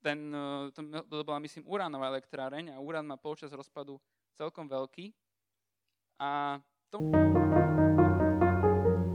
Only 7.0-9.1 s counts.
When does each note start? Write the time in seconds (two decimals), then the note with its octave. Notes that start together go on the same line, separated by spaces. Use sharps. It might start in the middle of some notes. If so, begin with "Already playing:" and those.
Already playing: D#3
7.13 F#2 D#4
7.34 D#3 F4
7.52 D#4
7.56 D#3 F4
7.77 F#2 D#4
7.98 F#2 F4
8.20 F#2 D#4
8.41 F#2 F4
8.63 F#2 G#4
8.84 F3 A#4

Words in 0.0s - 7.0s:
ten, e, to bola myslím uránová elektráreň a urán má počas rozpadu celkom veľký. A to,